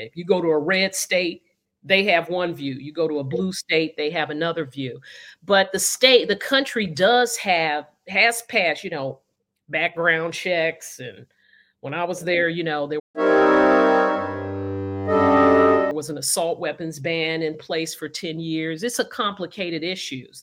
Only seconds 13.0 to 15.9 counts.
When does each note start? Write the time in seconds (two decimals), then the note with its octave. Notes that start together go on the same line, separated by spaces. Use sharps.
13.17 G3 C4 D#4 A#4 C#5 E5
14.15 G2
15.07 F#2 G3 D4 A4 D#5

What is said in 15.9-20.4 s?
was an assault weapons ban in place for 10 years. It's a complicated issues.